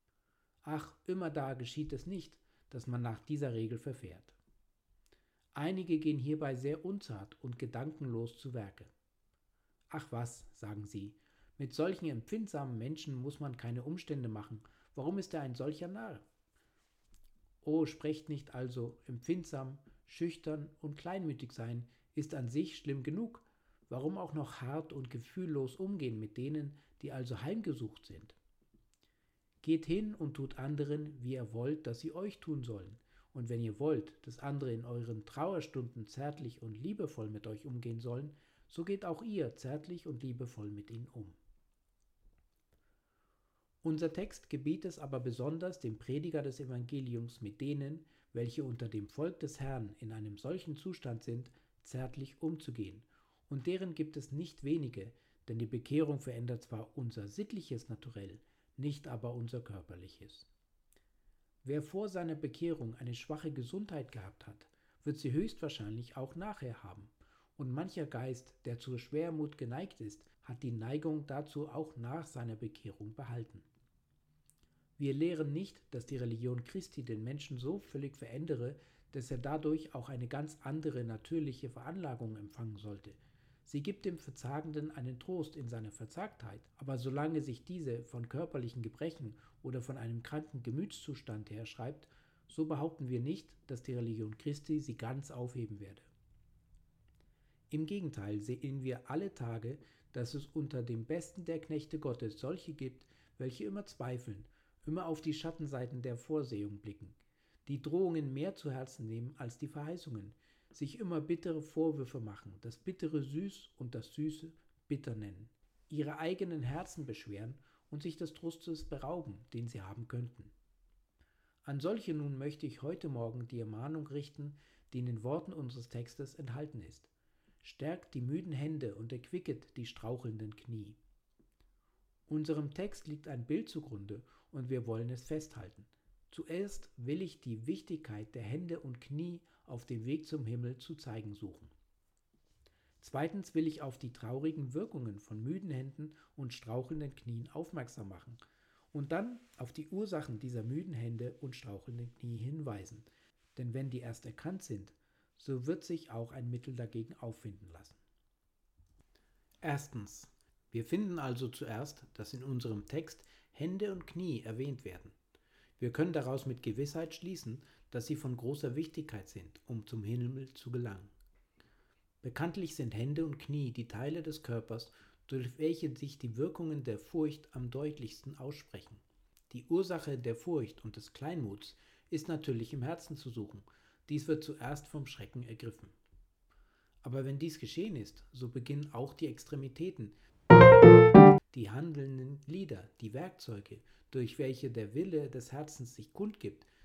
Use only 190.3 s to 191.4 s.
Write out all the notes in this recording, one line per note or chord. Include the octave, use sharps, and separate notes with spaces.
A#2 F3 A#4
C5
A#4
A#2 F3 A4
D3 G3 G4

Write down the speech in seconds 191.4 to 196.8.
die handelnden Glieder, die Werkzeuge, durch welche der Wille des Herzens sich kundgibt,